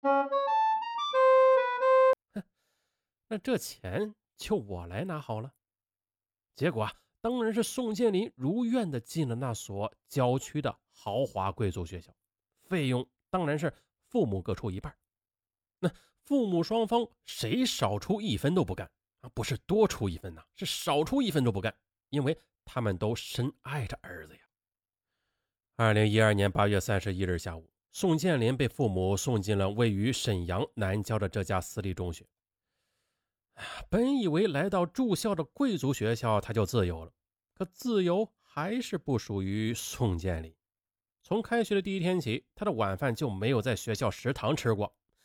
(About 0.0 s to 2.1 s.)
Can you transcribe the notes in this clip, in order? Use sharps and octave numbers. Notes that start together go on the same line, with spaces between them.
C#4
C#5
A5
A#5
D6
C5
B4
C5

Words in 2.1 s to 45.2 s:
哼，那这钱就我来拿好了。”结果，当然是宋建林如愿的进了那所郊区的豪华贵族学校，费用当然是父母各出一半。那父母双方谁少出一分都不干啊！不是多出一分呐，是少出一分都不干，因为他们都深爱着儿子呀。二零一二年八月三十一日下午，宋建林被父母送进了位于沈阳南郊的这家私立中学。本以为来到住校的贵族学校他就自由了，可自由还是不属于宋建林。从开学的第一天起，他的晚饭就没有在学校食堂吃过。